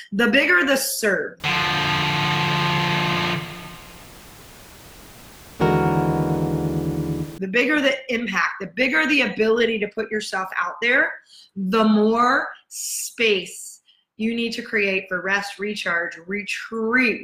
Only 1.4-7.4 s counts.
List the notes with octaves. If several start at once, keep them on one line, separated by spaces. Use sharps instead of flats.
D3 F3
D#2 D3 E3 G#3 F#4 A#4